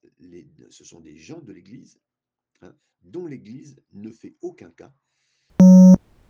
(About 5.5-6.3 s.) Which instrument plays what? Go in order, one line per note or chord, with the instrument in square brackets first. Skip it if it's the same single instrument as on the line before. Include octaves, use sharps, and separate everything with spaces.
[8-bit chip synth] F#3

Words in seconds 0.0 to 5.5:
des gens de l'Église Hein, dont l'Église ne fait aucun cas,